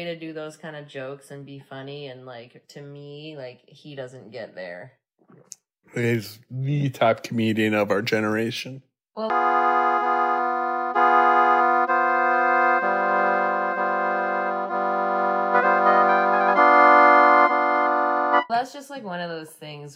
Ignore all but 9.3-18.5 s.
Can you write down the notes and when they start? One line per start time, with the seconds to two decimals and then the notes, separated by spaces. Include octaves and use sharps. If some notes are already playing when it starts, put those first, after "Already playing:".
Already playing: B3 F4 G#4
10.01 B3 F4
10.94 B3 F4 G#4
11.88 B3 F4 C5
12.81 G3 B3 F4
13.75 G3 B3 F4
14.68 G3 B3 F4
15.54 B4
15.62 G3 B3 F4 C5
15.86 D#5
16.08 G5
16.33 G#5
16.40 G5
16.47 G#5
16.55 B3 D4 F4 C6
17.49 B3 D4 F4
18.33 B5